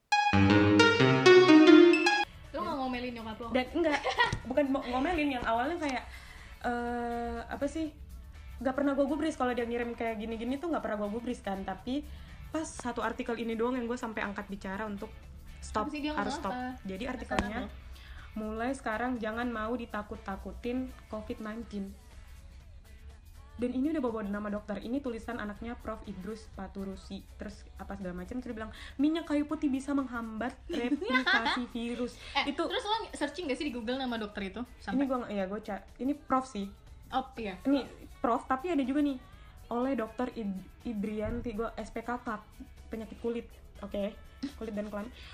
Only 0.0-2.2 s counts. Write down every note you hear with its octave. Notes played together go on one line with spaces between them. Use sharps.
G#5
G2
G#2
A#4
C3
F#4
D#4
F4
E7
G#5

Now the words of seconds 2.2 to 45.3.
Lo nggak ngomelin nyokap lo? dan enggak. Bukan ngomelin yang awalnya kayak eh apa sih? Nggak pernah gue gubris. Kalau dia ngirim kayak gini-gini tuh nggak pernah gue gubris kan. Tapi pas satu artikel ini doang yang gue sampai angkat bicara untuk stop harus stop. jadi artikelnya. Mulai sekarang jangan mau ditakut-takutin COVID-19 dan ini udah bawa nama dokter. Ini tulisan anaknya Prof. Idrus Paturusi. Terus apa segala macam terus dia bilang minyak kayu putih bisa menghambat replikasi virus. Eh, itu terus lo searching gak sih di Google nama dokter itu? ini Sampai gue ya gue ca- ini prof sih. Oh iya. ini prof tapi ada juga nih oleh dokter Id- Idrianti. Gue SPK Pak penyakit kulit oke? Kulit dan kelamin.